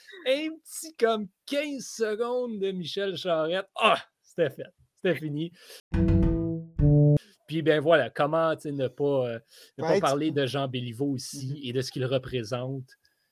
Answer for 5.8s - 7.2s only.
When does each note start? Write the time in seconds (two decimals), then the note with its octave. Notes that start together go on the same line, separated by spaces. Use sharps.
5.94 F#2 E3
6.08 F#2
6.23 A2
6.79 B2 D3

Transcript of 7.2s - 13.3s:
Puis, ben voilà, comment ne pas, euh, ne pas parler de Jean Béliveau aussi mmh et de ce qu'il représente.